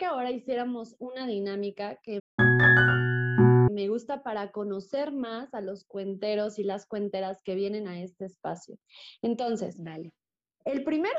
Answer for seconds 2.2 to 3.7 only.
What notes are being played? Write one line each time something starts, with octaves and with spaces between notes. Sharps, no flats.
B2 G#6
A6
G#6
F#6
F6
B2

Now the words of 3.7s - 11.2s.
me gusta para conocer más a los cuenteros y las cuenteras que vienen a este espacio. Entonces, dale. El primer